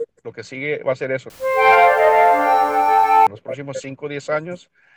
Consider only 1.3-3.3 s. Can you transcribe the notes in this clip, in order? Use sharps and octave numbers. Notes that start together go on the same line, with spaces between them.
C5
A4 G5
F5
C5
D5
A4 D#5
C5 F5
D4
G5
A4
A4 G5
A4
A4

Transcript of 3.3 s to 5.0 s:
En los próximos 5 o 10 años,